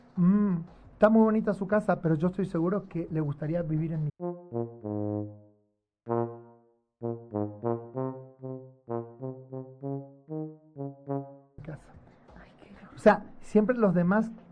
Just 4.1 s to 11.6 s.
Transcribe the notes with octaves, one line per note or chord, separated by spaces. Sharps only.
F3
A#2
G#2
A#2
A#2
G#2
A#2
C3
C3
A#2
C3
C3
C#3
D#3
C#3
C#3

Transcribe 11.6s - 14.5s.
casa. Ay, qué O sea, siempre los demás,